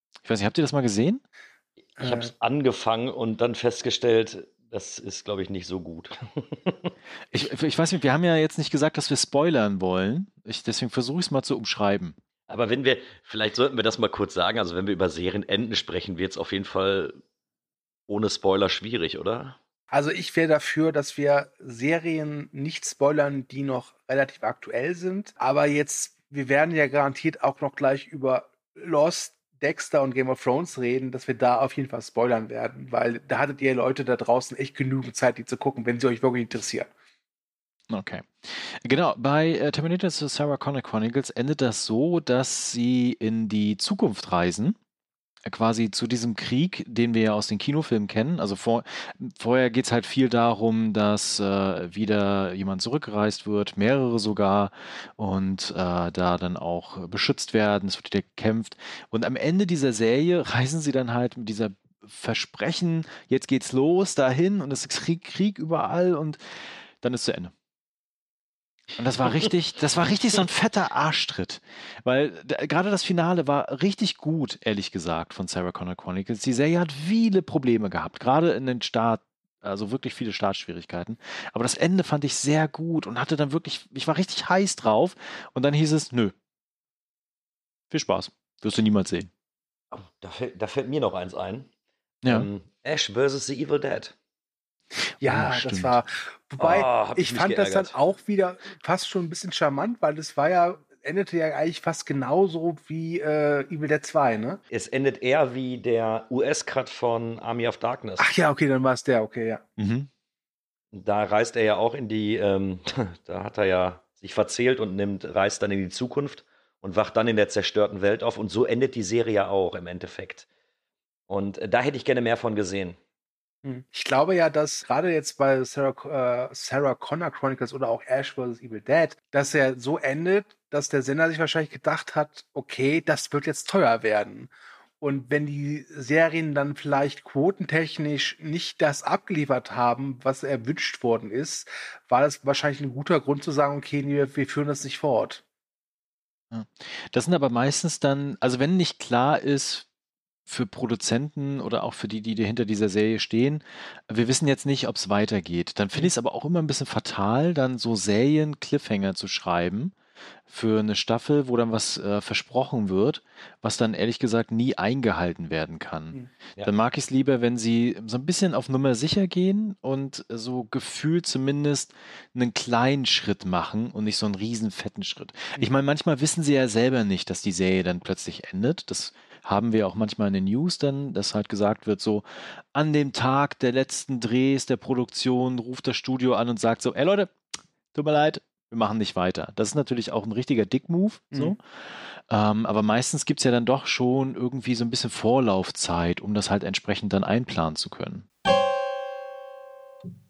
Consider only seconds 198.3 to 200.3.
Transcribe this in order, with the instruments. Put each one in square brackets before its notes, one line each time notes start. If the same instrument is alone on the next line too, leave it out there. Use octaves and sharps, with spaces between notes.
[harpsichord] C5 C#5 G5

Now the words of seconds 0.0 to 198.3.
Ich weiß nicht, habt ihr das mal gesehen? Ich habe es äh. angefangen und dann festgestellt, das ist, glaube ich, nicht so gut. ich, ich weiß nicht, wir haben ja jetzt nicht gesagt, dass wir spoilern wollen. Ich, deswegen versuche ich es mal zu umschreiben. Aber wenn wir, vielleicht sollten wir das mal kurz sagen, also wenn wir über Serienenden sprechen, wird es auf jeden Fall ohne Spoiler schwierig, oder? Also ich wäre dafür, dass wir Serien nicht spoilern, die noch relativ aktuell sind. Aber jetzt, wir werden ja garantiert auch noch gleich über Lost, Dexter und Game of Thrones reden, dass wir da auf jeden Fall spoilern werden, weil da hattet ihr Leute da draußen echt genügend Zeit, die zu gucken, wenn sie euch wirklich interessieren. Okay. Genau, bei äh, Terminator Sarah Connor Chronicles endet das so, dass sie in die Zukunft reisen quasi zu diesem Krieg, den wir ja aus den Kinofilmen kennen. Also vor, vorher geht's halt viel darum, dass äh, wieder jemand zurückgereist wird, mehrere sogar, und äh, da dann auch beschützt werden, es wird wieder gekämpft. Und am Ende dieser Serie reisen sie dann halt mit dieser Versprechen, jetzt geht's los, dahin und es ist Krieg, Krieg überall und dann ist zu Ende. Und das war richtig, das war richtig so ein fetter Arschtritt. Weil gerade das Finale war richtig gut, ehrlich gesagt, von Sarah Connor Chronicles. Die Serie hat viele Probleme gehabt, gerade in den Start, also wirklich viele Startschwierigkeiten. Aber das Ende fand ich sehr gut und hatte dann wirklich, ich war richtig heiß drauf. Und dann hieß es, nö. Viel Spaß. Wirst du niemals sehen. Oh, da, fällt, da fällt mir noch eins ein. Ja. Ähm, Ash vs. The Evil Dead. Ja, oh, das war, wobei, oh, ich, fand geärgert. das dann auch wieder fast schon ein bisschen charmant, weil das war ja, endete ja eigentlich fast genauso wie äh, Evil Dead 2, ne? Es endet eher wie der US-Cut von Army of Darkness. Ach ja, okay, dann war es der, okay, ja. Mhm. Da reist er ja auch in die, ähm, da hat er ja sich verzählt und nimmt, reist dann in die Zukunft und wacht dann in der zerstörten Welt auf und so endet die Serie ja auch im Endeffekt. Und äh, da hätte ich gerne mehr von gesehen. Hm. Ich glaube ja, dass gerade jetzt bei Sarah, äh, Sarah Connor Chronicles oder auch Ash vs. Evil Dead, dass er so endet, dass der Sender sich wahrscheinlich gedacht hat, okay, das wird jetzt teuer werden. Und wenn die Serien dann vielleicht quotentechnisch nicht das abgeliefert haben, was erwünscht worden ist, war das wahrscheinlich ein guter Grund zu sagen, okay, wir, wir führen das nicht fort. Das sind aber meistens dann, also wenn nicht klar ist, für Produzenten oder auch für die, die hinter dieser Serie stehen, wir wissen jetzt nicht, ob es weitergeht. Dann finde ich es aber auch immer ein bisschen fatal, dann so Serien-Cliffhanger zu schreiben für eine Staffel, wo dann was äh, versprochen wird, was dann ehrlich gesagt nie eingehalten werden kann. Hm. Ja. Dann mag ich es lieber, wenn sie so ein bisschen auf Nummer sicher gehen und so gefühlt zumindest einen kleinen Schritt machen und nicht so einen riesen fetten Schritt. Hm. Ich meine, manchmal wissen sie ja selber nicht, dass die Serie dann plötzlich endet. Das haben wir auch manchmal in den News dann, dass halt gesagt wird, so an dem Tag der letzten Drehs der Produktion ruft das Studio an und sagt so, ey Leute, tut mir leid, wir machen nicht weiter. Das ist natürlich auch ein richtiger Dick-Move, so. Mhm. Ähm, aber meistens gibt's ja dann doch schon irgendwie so ein bisschen Vorlaufzeit, um das halt entsprechend dann einplanen zu können.